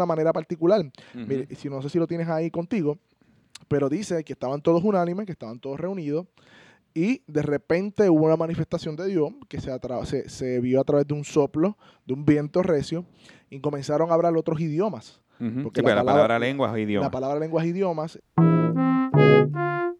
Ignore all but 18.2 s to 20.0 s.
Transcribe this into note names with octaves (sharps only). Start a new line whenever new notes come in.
A#1 E3 E4
C4
C#2 B2 D3 G#4
F4